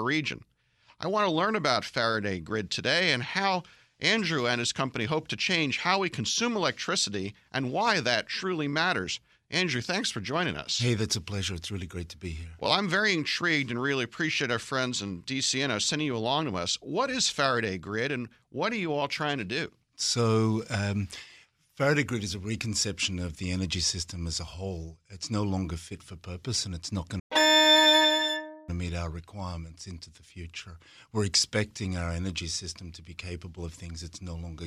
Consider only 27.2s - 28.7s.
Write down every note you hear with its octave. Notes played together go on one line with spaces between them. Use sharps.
D#4 A6